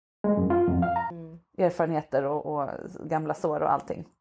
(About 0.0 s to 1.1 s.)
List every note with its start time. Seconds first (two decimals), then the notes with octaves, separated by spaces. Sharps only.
0.24 G#3
0.37 F#2
0.50 F4
0.68 F2
0.82 F5
0.96 A#5